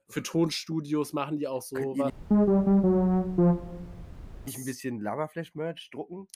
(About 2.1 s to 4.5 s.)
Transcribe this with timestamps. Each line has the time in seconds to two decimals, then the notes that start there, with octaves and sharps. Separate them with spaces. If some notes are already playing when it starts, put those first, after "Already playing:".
2.31 G#3
2.47 G3
2.66 G3
2.83 F#3
3.38 F3